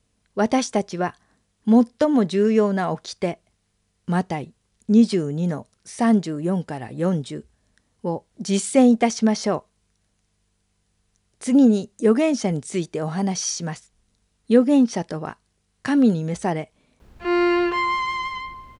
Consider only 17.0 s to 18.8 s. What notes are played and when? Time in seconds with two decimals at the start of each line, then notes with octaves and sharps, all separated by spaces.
17.22 F4
17.74 C6